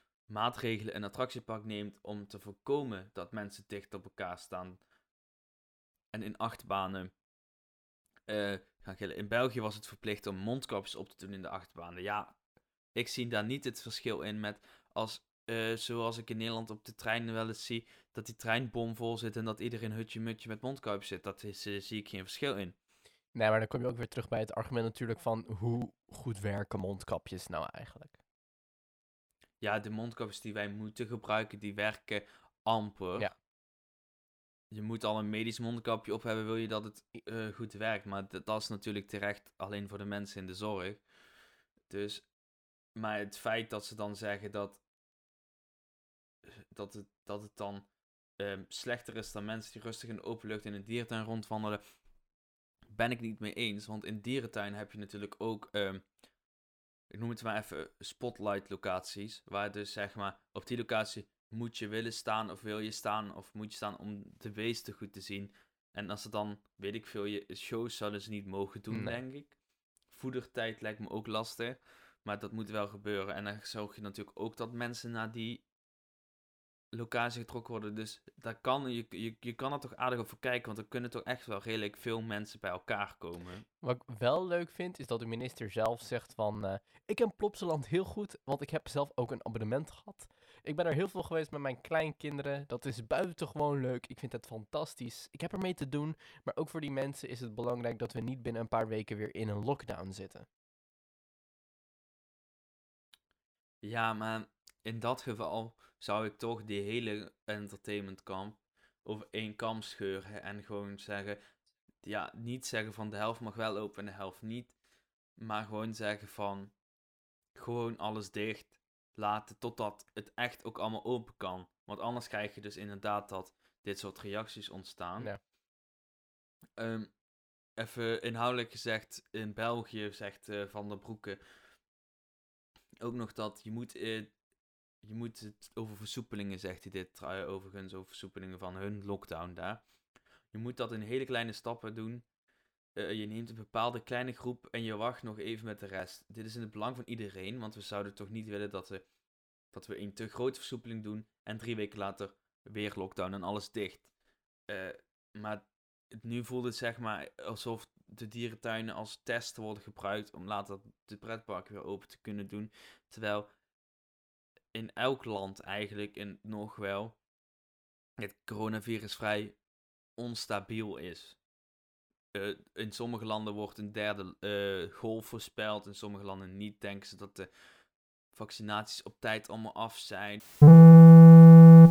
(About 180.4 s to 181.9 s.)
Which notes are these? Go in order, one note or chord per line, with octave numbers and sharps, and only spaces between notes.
D3
E3